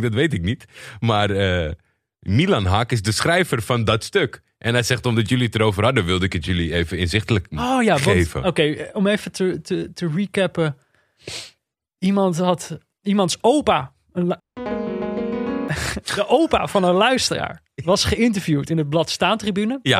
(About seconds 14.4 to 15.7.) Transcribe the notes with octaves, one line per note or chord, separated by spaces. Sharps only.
B3
G#3
A#3
F#3
G#3
A#3
B3
C#4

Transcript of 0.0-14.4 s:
Dat weet ik niet. Maar Milan Haak is de schrijver van dat stuk. En hij zegt, omdat jullie het erover hadden, wilde ik het jullie even inzichtelijk Oh ja, want, geven. oké, om even te, te, te recappen. Iemand had, iemands opa,